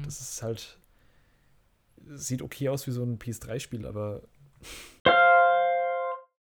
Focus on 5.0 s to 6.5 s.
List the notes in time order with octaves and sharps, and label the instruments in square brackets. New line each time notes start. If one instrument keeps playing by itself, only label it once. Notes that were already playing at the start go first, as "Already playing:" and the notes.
[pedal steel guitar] C5 F5 F6